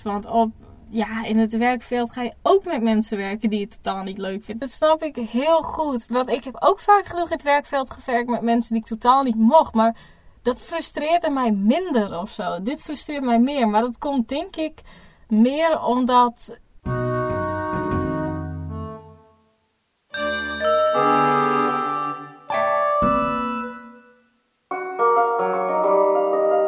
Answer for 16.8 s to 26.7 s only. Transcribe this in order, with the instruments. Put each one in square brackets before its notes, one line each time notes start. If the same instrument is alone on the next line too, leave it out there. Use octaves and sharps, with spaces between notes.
[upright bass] B2 [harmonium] D#4 F#4
[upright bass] F#2
D3 G#3
F2 D#3
[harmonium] A3
[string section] D2 D5 [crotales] G6
[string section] A#4 [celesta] D#5 [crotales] E6 A6
[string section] D3 G4 [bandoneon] B3 G#4 [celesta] B4 G#5 [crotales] D6
[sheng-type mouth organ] C#5 [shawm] D5 [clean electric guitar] E5 G5 A5
[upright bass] A#3 C4 [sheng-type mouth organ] B4 E6
[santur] F#4
A#3
F5
F#3
C#6
D#4
G3
F5
D#5
F5